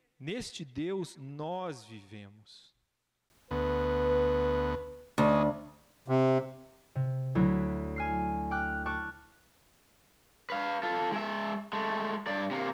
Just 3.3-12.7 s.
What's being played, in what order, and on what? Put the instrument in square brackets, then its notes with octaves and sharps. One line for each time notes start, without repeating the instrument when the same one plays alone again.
[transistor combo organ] D2 B3 [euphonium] B4
[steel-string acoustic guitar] D2 [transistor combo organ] C#4 D4 D#5
[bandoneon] C3
[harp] C3
D2 F#3 E4 C#5
G#5 F6 C7
G5 D6 F6 F#6
A5 C#6 D6 F6 F#6
[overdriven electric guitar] B4 F5
F4 A4
G#3 E5
G#3 A3
G2 D5
C3 A#3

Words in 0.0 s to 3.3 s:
neste Deus, nós vivemos,